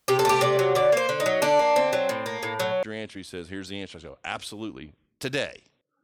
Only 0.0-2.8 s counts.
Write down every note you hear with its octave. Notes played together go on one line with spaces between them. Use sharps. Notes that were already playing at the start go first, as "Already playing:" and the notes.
C3 G4
A4
A3 G4
C3 D5
F#3
D3 D5
A#3 C5
D3
D#4
F#3
D3 D4
A#3
D3 C4
F#3
A2
A#3
A2
F#3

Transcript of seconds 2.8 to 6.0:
your answer? He says, here's the answer. I go, absolutely, today.